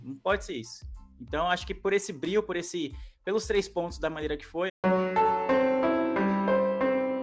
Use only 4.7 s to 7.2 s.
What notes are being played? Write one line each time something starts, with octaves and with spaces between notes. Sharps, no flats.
F#3
A4
C4
E4
G3
C5
C4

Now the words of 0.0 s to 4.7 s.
Não pode ser isso. Então, acho que por esse brilho, por esse, pelos três pontos da maneira que foi,